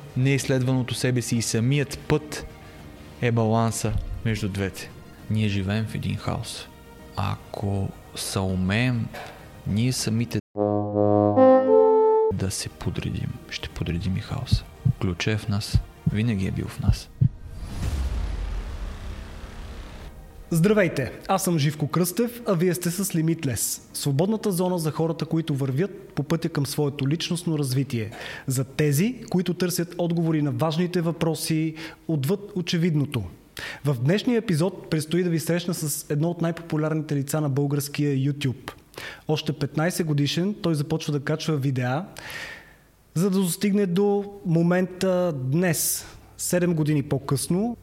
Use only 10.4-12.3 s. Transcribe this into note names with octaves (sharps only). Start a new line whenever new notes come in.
G#2
G#2
C4
A4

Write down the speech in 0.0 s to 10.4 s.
неизследваното себе си и самият път е баланса между двете. Ние живеем в един хаос. Ако съумеем ние самите